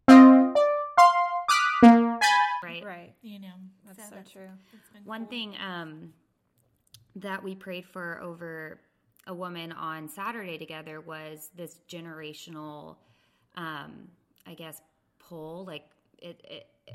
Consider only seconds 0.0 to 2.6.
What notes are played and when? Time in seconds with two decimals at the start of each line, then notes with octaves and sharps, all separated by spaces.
0.08 C4 F4 D#5
0.55 D5
0.97 F5 C6
1.48 D6 D#6 F6 F#6 B6
1.83 A#3
2.21 G#5 B5 G6 A6